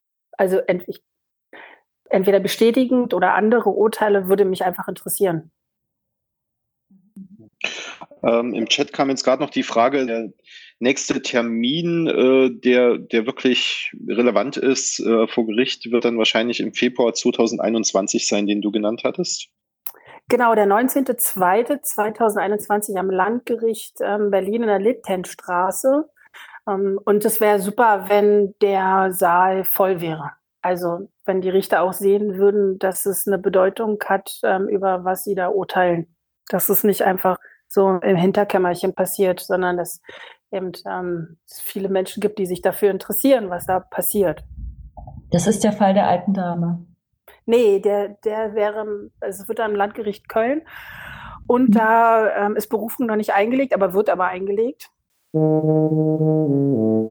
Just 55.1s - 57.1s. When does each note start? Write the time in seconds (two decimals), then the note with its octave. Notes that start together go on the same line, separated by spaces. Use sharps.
55.35 D#3
55.63 D#3
55.91 D#3
56.19 D#3
56.47 C#3
56.75 A2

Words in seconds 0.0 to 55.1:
also ent entweder bestätigend oder andere Urteile würde mich einfach interessieren. Ähm, Im Chat kam jetzt gerade noch die Frage, der nächste Termin, äh, der, der wirklich relevant ist äh, vor Gericht, wird dann wahrscheinlich im Februar 2021 sein, den du genannt hattest. Genau, der 19.02.2021 am Landgericht ähm, Berlin in der Littenstraße. Ähm, und es wäre super, wenn der Saal voll wäre. Also wenn die Richter auch sehen würden, dass es eine Bedeutung hat, ähm, über was sie da urteilen. Dass es nicht einfach so im Hinterkämmerchen passiert, sondern dass eben ähm, es viele Menschen gibt, die sich dafür interessieren, was da passiert. Das ist der Fall der alten Dame. Nee, der, der wäre, also es wird am Landgericht Köln. Und mhm. da ähm, ist Berufung noch nicht eingelegt, aber wird aber eingelegt.